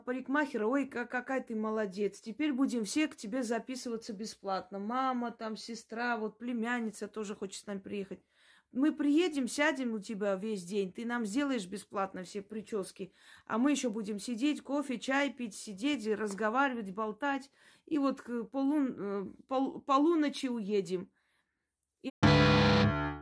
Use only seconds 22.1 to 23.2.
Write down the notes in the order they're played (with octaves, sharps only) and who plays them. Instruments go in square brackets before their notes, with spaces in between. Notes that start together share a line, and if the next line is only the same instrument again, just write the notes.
[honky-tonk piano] D2 [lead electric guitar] G#2 B4